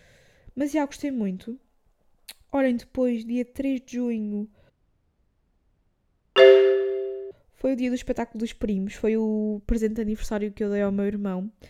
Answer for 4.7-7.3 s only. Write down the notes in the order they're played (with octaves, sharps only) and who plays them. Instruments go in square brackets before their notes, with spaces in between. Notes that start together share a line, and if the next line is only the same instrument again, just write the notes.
[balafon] G4 C5 E5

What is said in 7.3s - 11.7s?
foi o dia do espetáculo dos primos. Foi o presente de aniversário que eu dei ao meu irmão.